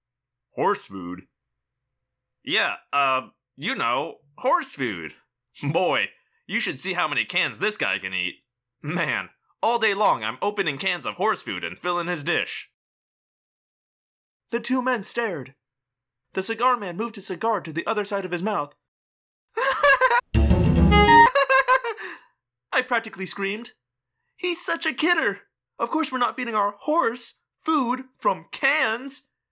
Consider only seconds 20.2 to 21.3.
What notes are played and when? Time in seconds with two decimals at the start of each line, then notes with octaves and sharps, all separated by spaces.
20.34 C#2 A2
20.50 E2 F3 F#3
20.64 D3 B3
20.75 C#2 E3 G3
20.91 G#4
21.08 D4 A#5